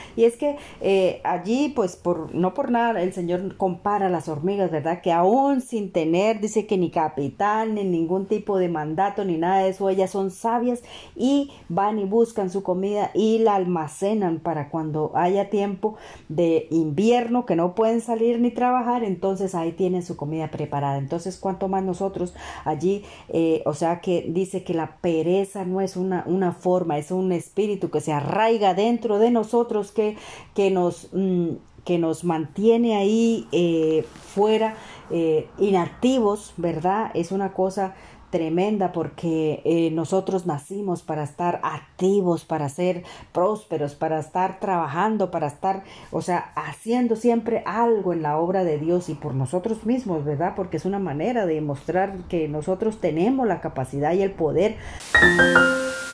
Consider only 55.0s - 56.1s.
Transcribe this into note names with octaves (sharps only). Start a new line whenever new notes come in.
A#6
F3 A6
C4 G6
C4 F6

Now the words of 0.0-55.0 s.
Y es que eh, allí, pues, por, no por nada, el Señor compara las hormigas, ¿verdad? Que aún sin tener, dice que ni capital, ni ningún tipo de mandato, ni nada de eso, ellas son sabias y van y buscan su comida y la almacenan para cuando haya tiempo de invierno que no pueden salir ni trabajar, entonces ahí tienen su comida preparada. Entonces, cuanto más nosotros allí, eh, o sea que dice que la pereza no es una, una forma, es un espíritu que se arraiga dentro de nosotros que, que nos... Mm, que nos mantiene ahí eh, fuera, eh, inactivos, ¿verdad? Es una cosa tremenda porque eh, nosotros nacimos para estar activos, para ser prósperos, para estar trabajando, para estar, o sea, haciendo siempre algo en la obra de Dios y por nosotros mismos, ¿verdad? Porque es una manera de mostrar que nosotros tenemos la capacidad y el poder